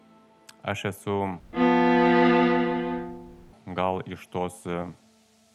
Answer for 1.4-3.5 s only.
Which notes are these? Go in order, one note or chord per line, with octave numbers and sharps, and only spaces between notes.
F3 B3